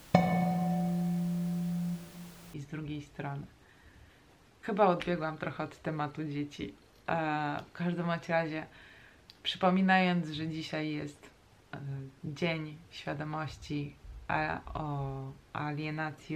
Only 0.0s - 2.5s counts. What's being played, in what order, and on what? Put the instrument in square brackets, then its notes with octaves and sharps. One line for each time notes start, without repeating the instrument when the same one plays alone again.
[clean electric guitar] F3 D5 F#5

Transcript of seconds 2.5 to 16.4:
i z drugiej strony. Chyba odbiegłam trochę od tematu dzieci. E, w każdym razie, przypominając, że dzisiaj jest e, Dzień Świadomości a, o alienacji